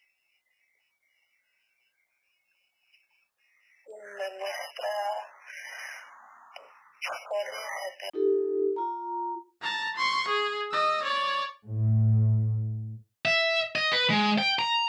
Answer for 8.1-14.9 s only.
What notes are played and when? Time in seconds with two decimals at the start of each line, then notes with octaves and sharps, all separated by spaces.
8.13 D#4 F4 G4 A4
8.76 F4 A#5
9.62 A5 A#5
9.96 C6 C#6
10.28 G#4
10.71 D#5 E6
11.03 C#5 D5
11.67 A2
13.25 E5
13.76 D#5
13.93 B4
14.10 G#3
14.38 G5
14.59 A#5